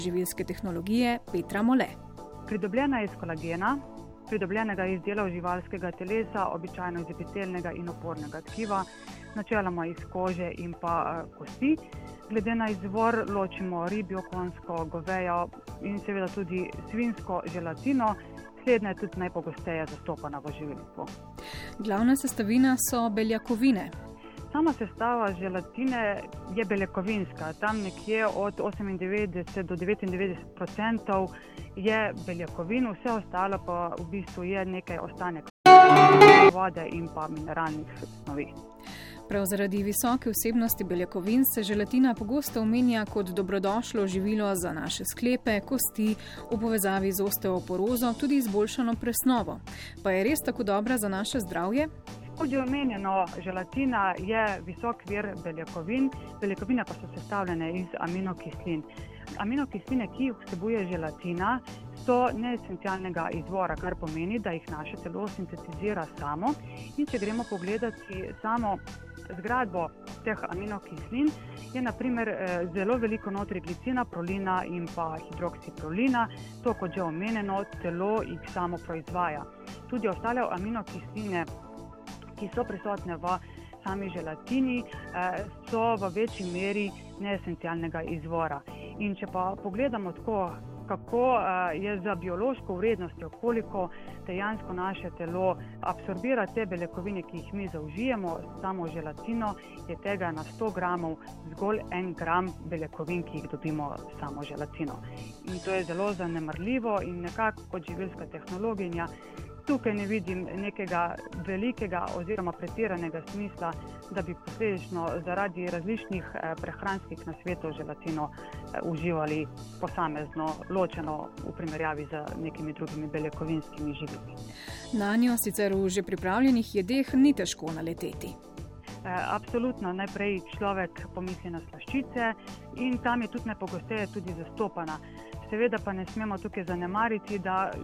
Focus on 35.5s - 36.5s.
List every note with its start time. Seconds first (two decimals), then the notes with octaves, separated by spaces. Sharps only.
35.66 A3 F#4
35.89 D3
35.96 G4
36.12 F#2
36.21 G#4
36.28 G4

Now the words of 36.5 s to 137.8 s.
vode in pa mineralnih snovi. Prav zaradi visoke vsebnosti beljakovin se želatina pogosto omenja kot dobrodošlo živilo za naše sklepe, kosti, v povezavi z osteoporozo, tudi izboljšano presnovo. Pa je res tako dobra za naše zdravje? Kot je omenjeno, želatina je visok vir beljakovin, beljakovine pa so sestavljene iz aminokislin. Aminokisline, ki jih vsebuje želatina, so neesencialnega izvora, kar pomeni, da jih naše telo sintetizira samo. In če gremo pogledati samo zgradbo teh aminokislin, je naprimer eh, zelo veliko notri glicina, prolina in pa hidroksiprolina. To, kot že omenjeno, telo jih samo proizvaja. Tudi ostale aminokisline ki so prisotne v sami želatini, eh, so v večji meri neesencialnega izvora. In če pa pogledamo tako, kako je za biološko vrednostjo, koliko dejansko naše telo absorbira te beljakovine, ki jih mi zaužijemo, samo želatino, je tega na 100 gramov zgolj en gram beljakovin, ki jih dobimo samo želatino. In to je zelo zanemrljivo in nekako kot živilska tehnologija tukaj ne vidim nekega velikega oziroma pretiranega smisla, da bi posledično zaradi različnih eh, prehranskih nasvetov želatino eh, uživali posamezno, ločeno v primerjavi z nekimi drugimi beljakovinskimi živili. Na njo sicer v že pripravljenih jedeh ni težko naleteti. Eh, absolutno, najprej človek pomisli na slaščice in tam je tudi najpogosteje tudi zastopana. Seveda pa ne smemo tukaj zanemariti, da